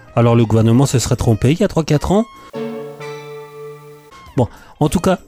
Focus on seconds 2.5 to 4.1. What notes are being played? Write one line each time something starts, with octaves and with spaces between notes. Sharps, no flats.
D3 A#3 A4 C#5
D3 A4 D6 B6